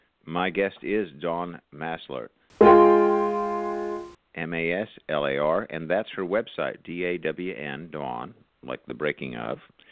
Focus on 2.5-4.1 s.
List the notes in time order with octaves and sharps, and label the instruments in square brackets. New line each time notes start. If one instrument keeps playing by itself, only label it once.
[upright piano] G#3 F4 G5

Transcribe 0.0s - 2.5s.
my guest is Dawn Maslar,